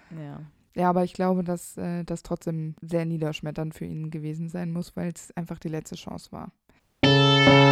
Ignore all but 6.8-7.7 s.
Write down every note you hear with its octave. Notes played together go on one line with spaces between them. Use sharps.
C#3 A4
C#3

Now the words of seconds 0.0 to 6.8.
Ja. Ja, aber ich glaube, dass äh, das trotzdem sehr niederschmetternd für ihn gewesen sein muss, weil es einfach die letzte Chance war.